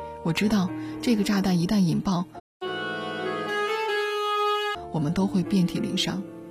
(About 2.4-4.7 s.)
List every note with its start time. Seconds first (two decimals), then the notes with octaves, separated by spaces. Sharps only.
2.62 G#2 E3 A3 F#4
3.25 G#4
3.47 G#4
3.67 A4
3.88 G#4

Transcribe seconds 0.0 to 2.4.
我知道这个炸弹一旦引爆，